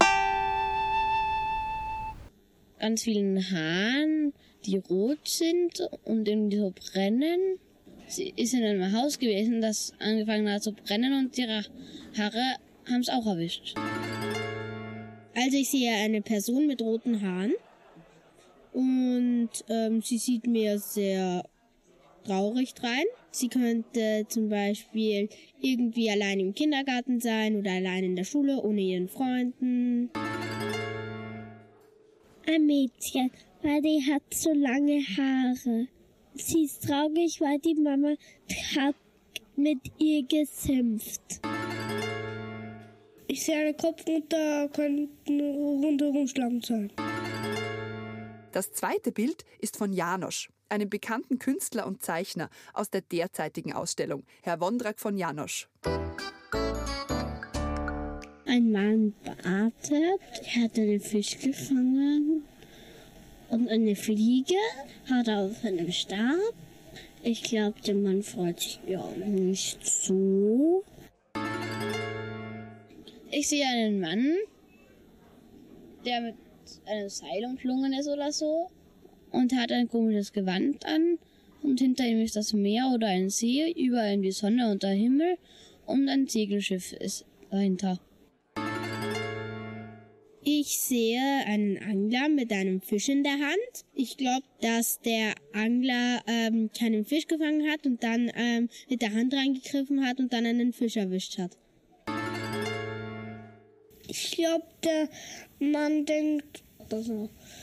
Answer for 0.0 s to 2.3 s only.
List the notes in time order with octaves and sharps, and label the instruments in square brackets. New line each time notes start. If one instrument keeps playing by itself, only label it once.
[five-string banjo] G4 [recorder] A5